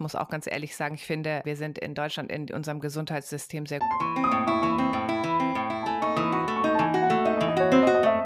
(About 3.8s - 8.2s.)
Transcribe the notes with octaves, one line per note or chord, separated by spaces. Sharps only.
A5
C6
E3 C#6
C4
D#6
A2
E4 C#6
E3 C#6
C4
A2
E4
E3
C4
A2
E4
A5
A3 G#5
D#4 C#6
E3 D#6
F#4 C#6
A3
C#6
D#4
A5
E3 G#5
F#4
F#5
A3
D#4 E5
D#5
E3
D#5
F#4 C#5
C4 C5
D#5
F#4
D#5
A3 E5